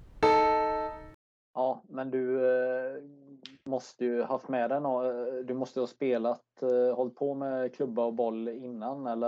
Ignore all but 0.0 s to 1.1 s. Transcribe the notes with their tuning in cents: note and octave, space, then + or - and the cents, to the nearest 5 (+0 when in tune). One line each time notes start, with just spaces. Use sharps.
D#4 +0 A4 +0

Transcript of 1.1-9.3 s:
Ja, men du eh, måste ju haft med och eh, du måste ha spelat, eh, hållit på med klubba och boll innan eller?